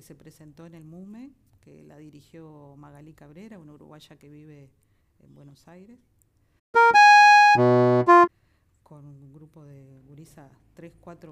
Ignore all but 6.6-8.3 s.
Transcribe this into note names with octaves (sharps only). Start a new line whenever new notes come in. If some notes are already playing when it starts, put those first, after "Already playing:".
A#4
G#5
B2
F4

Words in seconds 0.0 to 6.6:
se presentó en el MUME, que la dirigió Magalí Cabrera, una uruguaya que vive en Buenos Aires